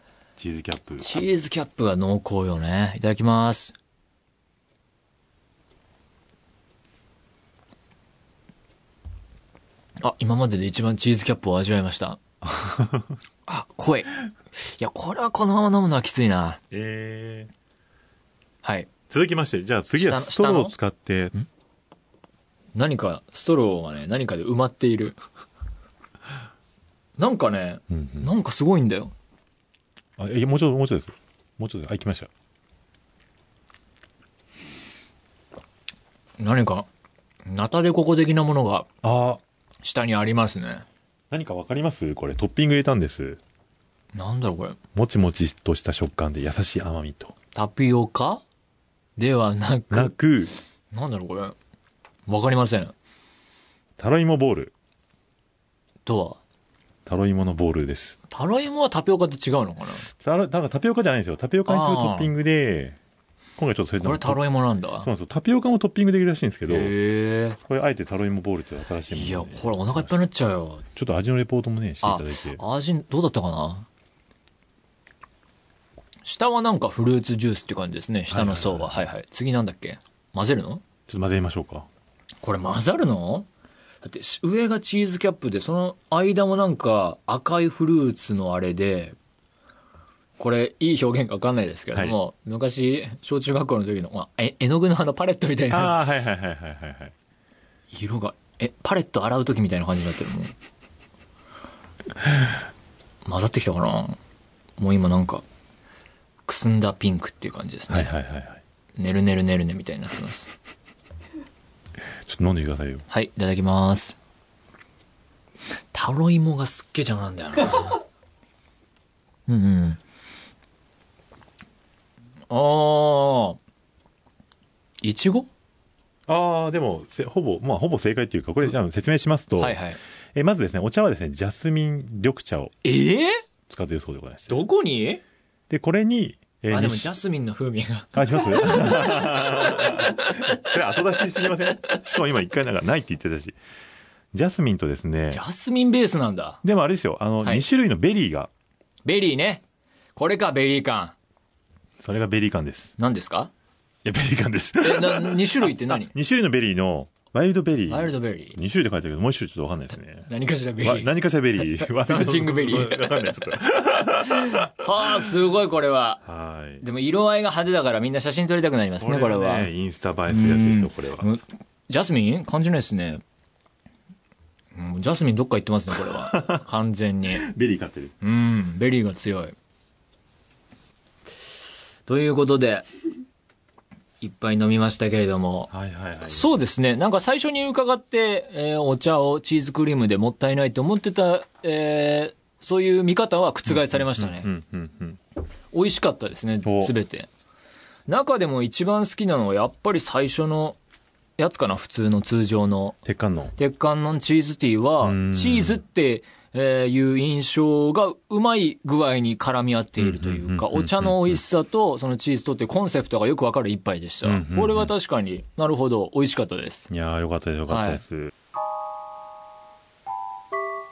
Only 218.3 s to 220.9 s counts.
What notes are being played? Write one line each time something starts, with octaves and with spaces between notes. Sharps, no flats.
D#5 G#5 A5 B5 C#6 D#6
G5 A5 B5
G4 E5 C#6 D6 B6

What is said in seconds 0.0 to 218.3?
チーズキャップ。チーズキャップが濃厚よね。いただきます。あ、今までで一番チーズキャップを味わいました。あ、濃い。いや、これはこのまま飲むのはきついな。えー、はい。続きまして、じゃあ次は下ストローを使って、何か、ストローがね、何かで埋まっている。なんかね、うんうんなんかすごいんだよ。あ、いや、もうちょっと、もうちょっとです。もうちょっとです。あ、行きました。何か、ナタデココ的なものがあ下にありますね。何かわかります？これトッピング入れたんです。なんだろうこれ。もちもちとした食感で優しい甘みと。タピオカ？ではなく、なく、なんだろうこれ。わかりません。タロイモボール。とは？タロイモのボールです。タロイモはタピオカと違うのかな？タロ、なんかタピオカじゃないんですよ。タピオカにするトッピングで、今回ちょっとそれこれタロイモなんだそう。なんですよ。タピオカもトッピングできるらしいんですけど。これあえてタロイモボールという新しいものいや、でこれお腹いっぱいになっちゃうよ。ちょっと味のレポートもね、していあただいて。、味どうだったかな？下はなんかフルーツジュースって感じですね。下の層は。はいはい。次なんだっけ？混ぜるの？ちょっと混ぜみましょうか。これ混ざるの？だってし上がチーズキャップで、その間もなんか赤いフルーツのあれで、これいい表現かわかんないですけれども、昔、小中学校の時の、まあ、え絵の具のあのパレットみたいなああ、はいはいはいはいはいはい。色が、え、パレット洗う時みたいな感じになってるもん。混ざってきたかな？もう今なんか、くすんだピンクっていう感じですね。はいはいはいはい。ねるねるねるねみたいになってます。ちょっと飲んでくださいよ。はい、いただきます。タロイモがすっげえ邪魔なんだよな。うんうん。あー。いちごああ、でも、せほぼ、まあ、ほぼ正解っていうか、これじゃあ説明しますと、はいはい。えまずですね、お茶はですね、ジャスミン緑茶をええ使っているそうでございまして。どこに？で、これに、えーあ、でもジャスミンの風味が。あ、します？それ後出しすぎません？しかも今一回なんかないって言ってたし。ジャスミンとですねジ、ャスミンベースなんだ。でもあれですよ、あの、はい2種類のベリーが、ベリーね。これか、ベリー缶。それがベリー缶です。何ですか？いや、ベリー缶です。え、な、2種類って何？2種類のベリーの、ワイルドベリー。ワイルドベリー。2種類で書いてあるけど、もう1種類ちょっとわかんないですね。何かしらベリー。わ何かしらベリー。サムシングベリーわかんない、ちょっと。はあ、すごい、これは。はい。でも色合いが派手だからみんな写真撮りたくなりますね、これは。インスタ映えするやつですよ、これは。うんジャスミン？感じないですね。うんジャスミンどっか行ってますね、これは。完全に。ベリー買ってる。うん、ベリーが強い。ということで、いっぱい飲みましたけれども。はいはいはい。そうですね。なんか最初に伺って、えーお茶をチーズクリームでもったいないと思ってた、えーそういう見方は覆されましたね。美味しかったですね、おすべて。中でも一番好きなのはやっぱり最初のやつかな、普通の通常の。鉄管の。鉄管のチーズティーはうん、チーズって、えーいう印象がうまい具合に絡み合っているというか、お茶の美味しさとそのチーズとってコンセプトがよくわかる一杯でした。これは確かになるほど美味しかったです。いやーよかったですよかったです。